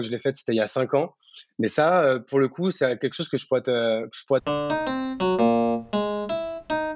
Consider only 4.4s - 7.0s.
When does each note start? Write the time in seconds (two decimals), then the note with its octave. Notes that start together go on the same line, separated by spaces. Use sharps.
4.47 D3
4.70 D#4
4.87 C4
5.20 F#3
5.39 A#2
5.93 G#3
6.29 E4
6.70 D#4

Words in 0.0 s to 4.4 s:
que je l'ai faite c'était il y a cinq ans. Mais ça, pour le coup, c'est quelque chose que je pourrais te, que je pourrais